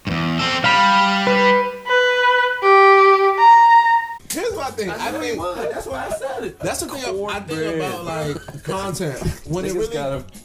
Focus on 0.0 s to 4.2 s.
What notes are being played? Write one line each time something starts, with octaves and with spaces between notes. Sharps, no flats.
E2 G2
C4 A4
G3 F5 B5
B4
B4
G4
A#5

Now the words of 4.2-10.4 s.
Here's my thing. I think That's why I said it. that's the thing I think about like content when it really gotta.